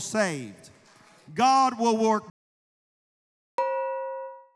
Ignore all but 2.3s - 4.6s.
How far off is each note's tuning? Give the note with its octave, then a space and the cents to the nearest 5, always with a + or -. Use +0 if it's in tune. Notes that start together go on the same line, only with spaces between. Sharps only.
C5 +30 B5 -45